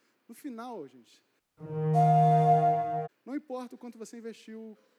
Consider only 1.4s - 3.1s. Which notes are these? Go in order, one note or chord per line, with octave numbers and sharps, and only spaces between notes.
D#3
F5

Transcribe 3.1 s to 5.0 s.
não importa o quanto você investiu,